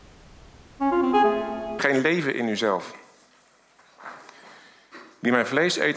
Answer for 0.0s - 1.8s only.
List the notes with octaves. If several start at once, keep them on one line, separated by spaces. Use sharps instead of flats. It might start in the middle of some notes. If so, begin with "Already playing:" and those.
C#4
F4
C4
G#4
A3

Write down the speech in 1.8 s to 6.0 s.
geen leven in uzelf. Wie mijn vlees eet